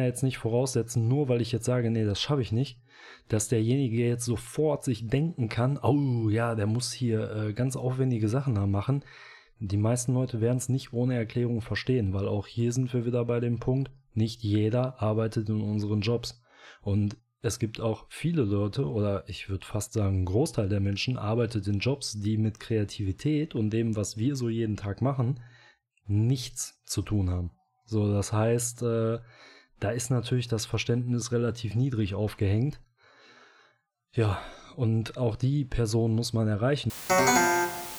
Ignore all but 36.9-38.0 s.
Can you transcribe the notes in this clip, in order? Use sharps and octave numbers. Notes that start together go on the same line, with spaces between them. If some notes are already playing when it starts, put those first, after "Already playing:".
F#3
C3
B3
F3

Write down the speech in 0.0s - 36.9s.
jetzt nicht voraussetzen, nur weil ich jetzt sage, nee, das schaffe ich nicht, dass derjenige jetzt sofort sich denken kann, oh ja, der muss hier äh, ganz aufwendige Sachen da machen. Die meisten Leute werden es nicht ohne Erklärung verstehen, weil auch hier sind wir wieder bei dem Punkt, nicht jeder arbeitet in unseren Jobs. Und es gibt auch viele Leute, oder ich würde fast sagen, ein Großteil der Menschen arbeitet in Jobs, die mit Kreativität und dem, was wir so jeden Tag machen, nichts zu tun haben. So, das heißt, äh, da ist natürlich das Verständnis relativ niedrig aufgehängt. Ja, und auch die Person muss man erreichen